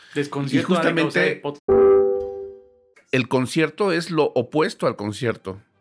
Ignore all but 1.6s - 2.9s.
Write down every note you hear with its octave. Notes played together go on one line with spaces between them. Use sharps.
G4 B4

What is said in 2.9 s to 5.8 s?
El concierto es lo opuesto al concierto.